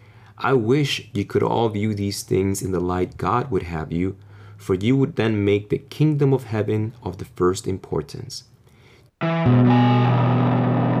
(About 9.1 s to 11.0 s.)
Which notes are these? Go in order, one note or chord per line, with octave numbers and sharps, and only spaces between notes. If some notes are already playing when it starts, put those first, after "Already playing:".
E3
G#2 B2
G3 G#5
E2 G2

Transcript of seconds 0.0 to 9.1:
I wish you could all view these things in the light God would have you, for you would then make the kingdom of heaven of the first importance.